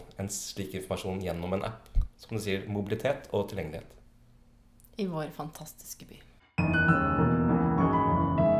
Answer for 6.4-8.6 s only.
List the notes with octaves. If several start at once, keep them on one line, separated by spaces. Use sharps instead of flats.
F#1 E2 D#3 D#7
F#6
D#2 C#3 G#3 E6
E2 B2 A#3
C#2 C#3 E3 A#3
G#1 F#2 D#3 G#3 C#6
B5
F#1 E2 C#3
D#3 G#3 E5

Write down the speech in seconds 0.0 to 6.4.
en slik informasjon gjennom en app. Som du sier, mobilitet og tilgjengelighet. I vår fantastiske by.